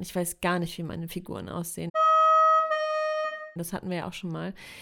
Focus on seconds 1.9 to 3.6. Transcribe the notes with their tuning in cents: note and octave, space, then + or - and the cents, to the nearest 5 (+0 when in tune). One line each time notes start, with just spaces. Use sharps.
D#5 +35
D#5 -10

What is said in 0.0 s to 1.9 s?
ich weiß gar nicht, wie meine Figuren aussehen.